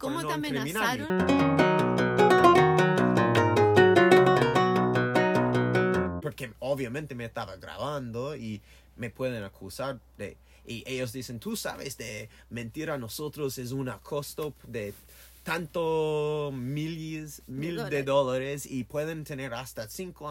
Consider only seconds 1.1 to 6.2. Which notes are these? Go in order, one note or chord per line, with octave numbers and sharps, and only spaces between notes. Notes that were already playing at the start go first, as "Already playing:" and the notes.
Already playing: F#3
F2
C#4
D#3
F#3 D#4
B1
B2
F#3 G#4
F#4
F2
F4
D#3 F#4
F#3
B1
A#2
G#2 A#4
G#2 G#4
F#3 F#4
F#3 F4
F#4
C#2
F#4
B2
A#4
F#3 F#4
B1
B2
F#3 D#4
B1
B2
F#3
F2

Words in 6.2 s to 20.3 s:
porque obviamente me estaba grabando y me pueden acusar de y ellos dicen tú sabes de mentir a nosotros es un costo de tanto miles mil de dólares. y pueden tener hasta cinco